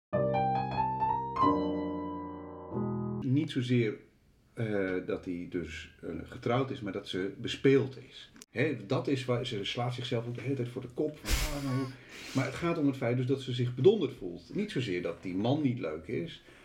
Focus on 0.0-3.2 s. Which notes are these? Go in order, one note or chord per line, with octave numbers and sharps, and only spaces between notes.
C2 C3 D#3 G3 D5
G5
G#5
G#5
A5
A5
A#5
C6
F2 D3 F#3 A#3 B5
E2 B2 G#3